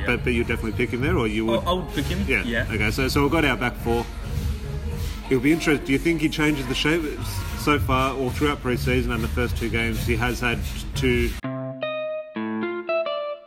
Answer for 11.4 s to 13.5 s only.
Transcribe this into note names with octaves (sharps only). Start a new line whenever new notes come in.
C3
D#5
A2
F4
E5
D5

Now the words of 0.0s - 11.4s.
Yeah, But, but you definitely pick him there, or you would? I, I would pick him. yeah. yeah. Okay. So so we've got our back four. It'll be interesting. Do you think he changes the shape? So far, or throughout pre-season and the first two games, he has had two.